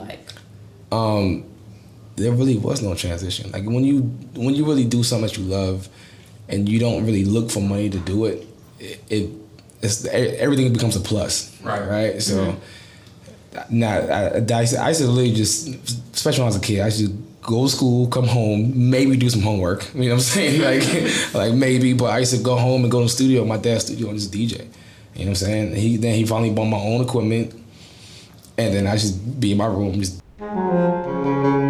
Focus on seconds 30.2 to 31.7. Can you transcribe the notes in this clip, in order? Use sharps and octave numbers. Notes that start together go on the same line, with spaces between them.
G#3
F#3
F3
C#3
C#3
C#3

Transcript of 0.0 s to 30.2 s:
like? Um, there really was no transition. Like when you when you really do something that you love and you don't really look for money to do it, it, it it's everything becomes a plus. Right. Right. So. Mm-hmm. Now, I, I, I used to literally just, especially when I was a kid, I used to go to school, come home, maybe do some homework. You know what I'm saying? Like, like maybe. But I used to go home and go to the studio, my dad's studio, and just DJ. You know what I'm saying? He then he finally bought my own equipment, and then I just be in my room just